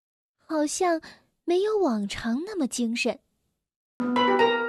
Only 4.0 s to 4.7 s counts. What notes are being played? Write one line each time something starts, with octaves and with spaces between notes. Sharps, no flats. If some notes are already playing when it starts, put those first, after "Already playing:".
Already playing: B3
B4 B5
G4
A#4 A#5